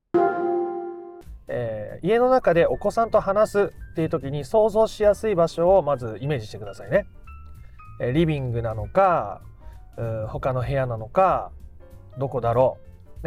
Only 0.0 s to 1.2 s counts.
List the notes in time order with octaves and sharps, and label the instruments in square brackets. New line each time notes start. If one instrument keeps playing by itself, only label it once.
[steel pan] F4 G4